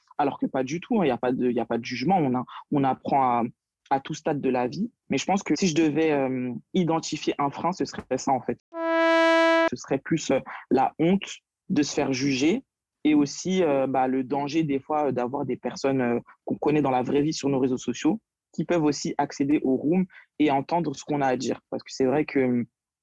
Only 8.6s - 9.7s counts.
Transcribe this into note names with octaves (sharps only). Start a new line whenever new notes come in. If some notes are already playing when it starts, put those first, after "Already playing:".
E4